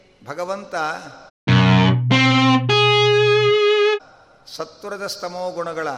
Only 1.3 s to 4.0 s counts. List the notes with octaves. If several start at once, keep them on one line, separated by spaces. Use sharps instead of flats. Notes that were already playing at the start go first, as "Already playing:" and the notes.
F#2 B2
C4
G#4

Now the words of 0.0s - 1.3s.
ಭಗವಂತ